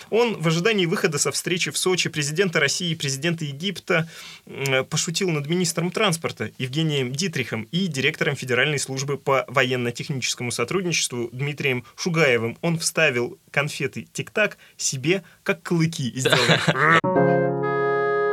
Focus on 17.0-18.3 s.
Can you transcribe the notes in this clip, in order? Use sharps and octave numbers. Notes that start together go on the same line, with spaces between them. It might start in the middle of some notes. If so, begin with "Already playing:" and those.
F#3
C#3 F3 C5
G#4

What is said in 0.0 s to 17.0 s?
Он в ожидании выхода со встречи в Сочи президента России и президента Египта пошутил над министром транспорта Евгением Дитрихом и директором Федеральной службы по военно-техническому сотрудничеству Дмитрием Шугаевым. Он вставил конфеты Тик-Так себе как клыки и сделал.